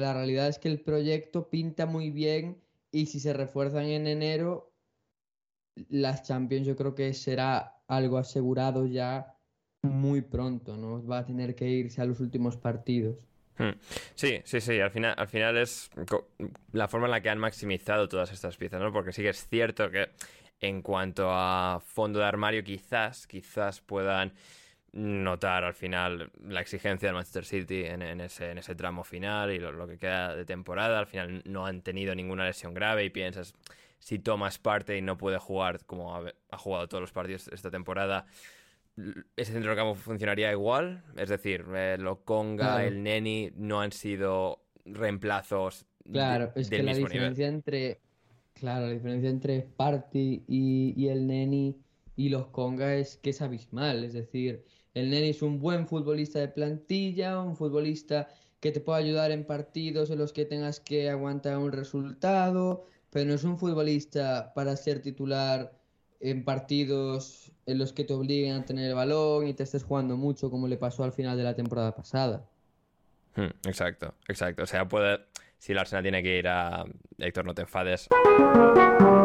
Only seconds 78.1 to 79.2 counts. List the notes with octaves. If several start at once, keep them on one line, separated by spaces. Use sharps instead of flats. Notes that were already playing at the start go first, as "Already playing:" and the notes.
B4
G#4
C#4
A#3
F#4
G3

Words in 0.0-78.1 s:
la realidad es que el proyecto pinta muy bien y si se refuerzan en enero, las Champions yo creo que será algo asegurado ya muy pronto, ¿no? Va a tener que irse a los últimos partidos. Hmm. Sí, sí, sí, al final, al final es la forma en la que han maximizado todas estas piezas, ¿no? Porque sí que es cierto que en cuanto a fondo de armario quizás, quizás puedan notar al final la exigencia del Manchester City en, ese, en ese, tramo final y lo, que queda de temporada. Al final no han tenido ninguna lesión grave y piensas, si tomas parte y no puede jugar como ha, jugado todos los partidos esta temporada, ese centro de campo funcionaría igual. Es decir, eh, lo Conga, el Neni no han sido reemplazos. Claro, es que la diferencia entre. Claro, la diferencia entre Party y, y el Neni y los Conga es que es abismal. Es decir, el Neni es un buen futbolista de plantilla, un futbolista que te puede ayudar en partidos en los que tengas que aguantar un resultado, pero no es un futbolista para ser titular en partidos en los que te obliguen a tener el balón y te estés jugando mucho como le pasó al final de la temporada pasada. Hmm, exacto, exacto. O sea, puede, si el Arsenal tiene que ir a, Héctor, no te enfades,